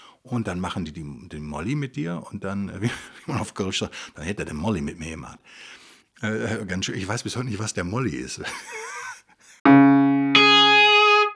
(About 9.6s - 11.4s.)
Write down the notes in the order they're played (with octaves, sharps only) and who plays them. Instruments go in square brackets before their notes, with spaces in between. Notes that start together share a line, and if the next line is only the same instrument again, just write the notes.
[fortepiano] C#3
[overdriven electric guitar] G#4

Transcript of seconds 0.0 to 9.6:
und dann machen die, die den Molly mit dir und dann, wie man auf Kölsch sagt, dann hätte er den Molly mit mir gemacht. Äh, äh, ganz schön, ich weiß bis heute nicht, was der Molly ist.